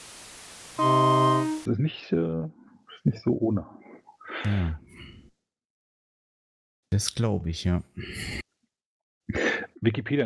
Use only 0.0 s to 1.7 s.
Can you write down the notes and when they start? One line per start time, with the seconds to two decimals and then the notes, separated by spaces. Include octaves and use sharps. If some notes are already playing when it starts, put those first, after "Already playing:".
0.79 C3 D#4 C6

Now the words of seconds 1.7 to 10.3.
ist nicht, äh, ist nicht so ohne. Ja. Das glaube ich, ja. Wikipedia